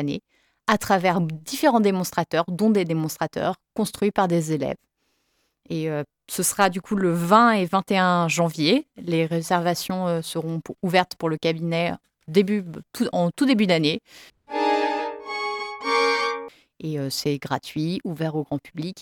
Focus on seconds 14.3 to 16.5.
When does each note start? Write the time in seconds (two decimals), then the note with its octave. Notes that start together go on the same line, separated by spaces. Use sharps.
14.51 D4 D#4 G#4 A#4 G#5 A5
15.25 G#4 C#6
15.84 C#4 A#4 C#6 D6 G6 C7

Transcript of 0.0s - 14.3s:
année à travers différents démonstrateurs, dont des démonstrateurs construits par des élèves. Et euh, ce sera du coup le 20 et 21 janvier. Les réservations euh, seront ouvertes pour le cabinet début, en tout début d'année.